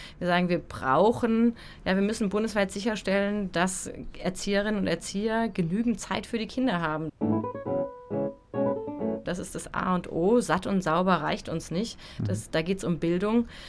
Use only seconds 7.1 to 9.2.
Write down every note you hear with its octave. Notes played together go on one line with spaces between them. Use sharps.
G#2 E3 A3 D4
E4
B4
C#5
E2 C#3 F#3 B3 B4
C#3 E3 G#3
B2 G#3 C#4 C#5
B4
A4
D4
F#2 E3 A3